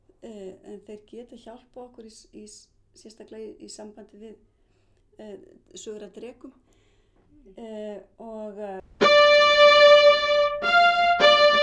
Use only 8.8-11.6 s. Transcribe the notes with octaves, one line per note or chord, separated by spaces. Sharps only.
D5
F5
D5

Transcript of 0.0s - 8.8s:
uh, en þeir geta hjálpa okkur í, í, sérstaklega í, sambandi við sögur að drekum uh, og